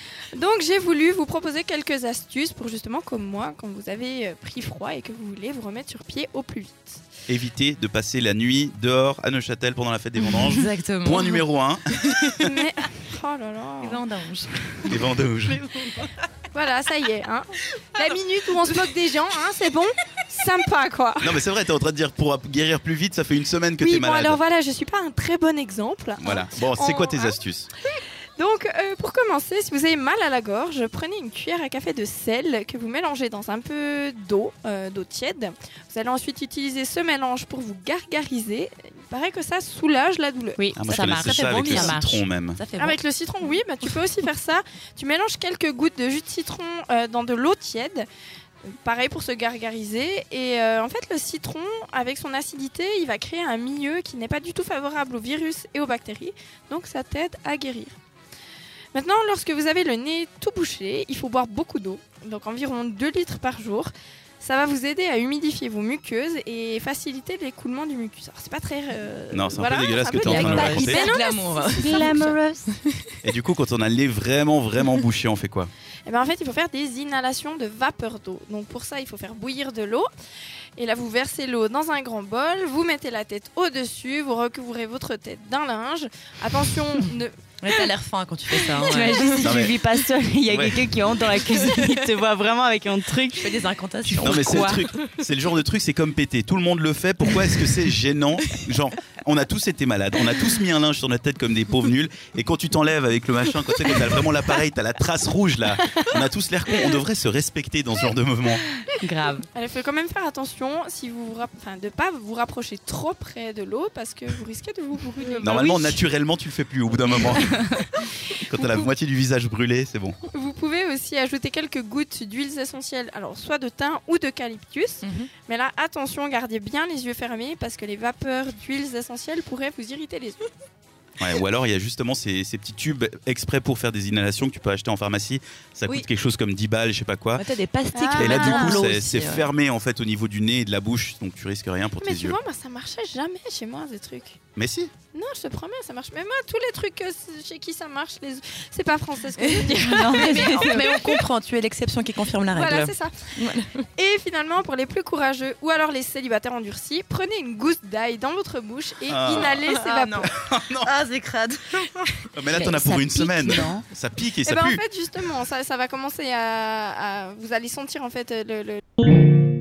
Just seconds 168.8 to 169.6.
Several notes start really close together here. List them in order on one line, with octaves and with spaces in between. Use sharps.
A#3 A#2 D3 F3